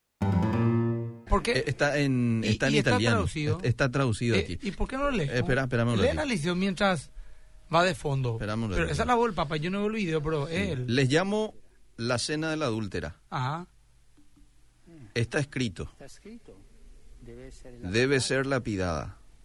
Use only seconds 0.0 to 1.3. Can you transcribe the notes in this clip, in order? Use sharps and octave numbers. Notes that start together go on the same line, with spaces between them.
G2
F2
A2
A#2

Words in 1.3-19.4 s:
¿Por qué? Eh, Está en, Y- está en y está italiano. traducido. Es- Está traducido Eh, aquí. ¿Y por qué no lo lees? Eh, espera, espérame un Lee ratito. la lección mientras va de fondo. Esperame un pero esa es la voz del papá, yo no veo el video, pero es él. Les llamo la cena de la adúltera. Ajá. Está escrito. Sta scritto, deve essere lapidata. Debe ser lapidada.